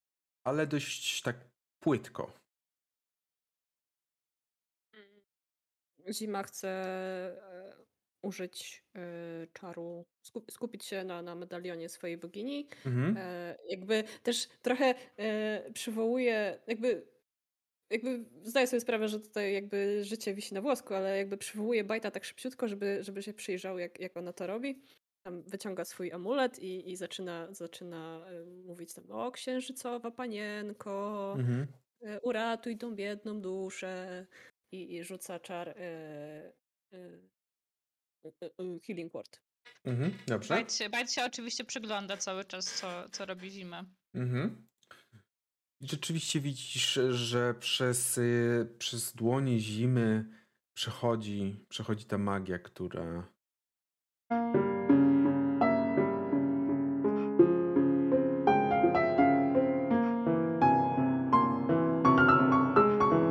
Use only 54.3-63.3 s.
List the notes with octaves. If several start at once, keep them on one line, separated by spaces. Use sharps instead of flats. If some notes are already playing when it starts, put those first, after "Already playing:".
Already playing: A#3 F5
G3
C#3
C#3
A#3 E5
G3
C#3
C#3
G#3
F3
C#3
C4
G#3 G5
F5
F3
E5
C#3 F5
C4
A#3
E3
C3 G#5
C3
A#3 C6
E3
C3 C#6
F6
E6
C3
C#6
G#3 E6
C#6
E3